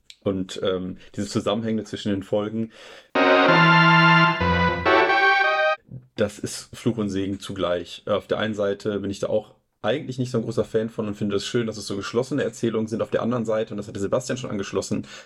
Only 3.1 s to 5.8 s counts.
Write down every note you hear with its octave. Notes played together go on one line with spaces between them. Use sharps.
C4 C#4 F#4 A#4 D#5
E3 A5 C6 F6
F2 B4
E4 F#4 G4 A4 C#5
G4 G5 C#6
D#5 G5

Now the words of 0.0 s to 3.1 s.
und ähm, diese Zusammenhänge zwischen den Folgen,